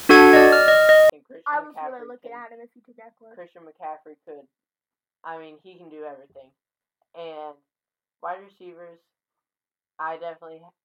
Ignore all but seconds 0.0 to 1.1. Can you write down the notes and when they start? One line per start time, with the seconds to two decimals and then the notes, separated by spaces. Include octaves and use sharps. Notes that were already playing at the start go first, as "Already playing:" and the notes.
0.09 D4 F#4 A4 F#5 G#6
0.33 D5 D#5
0.52 F6
0.68 D#5
0.89 D#5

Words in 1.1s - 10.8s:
And Christian I was McCaffrey really looking can, at him if you took Ekeler. Christian McCaffrey could. I mean, he can do everything. And wide receivers, I definitely